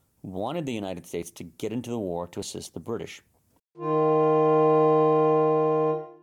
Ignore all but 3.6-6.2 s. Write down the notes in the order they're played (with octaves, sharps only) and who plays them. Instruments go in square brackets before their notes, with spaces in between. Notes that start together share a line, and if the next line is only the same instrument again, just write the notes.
[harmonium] D#3 F4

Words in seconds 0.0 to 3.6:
wanted the United States to get into the war to assist the British.